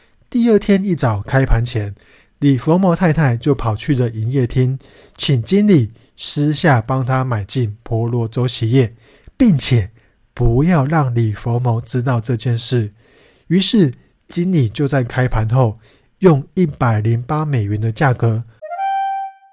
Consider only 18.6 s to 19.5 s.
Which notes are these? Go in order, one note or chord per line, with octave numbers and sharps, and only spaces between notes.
D#5
F5
G5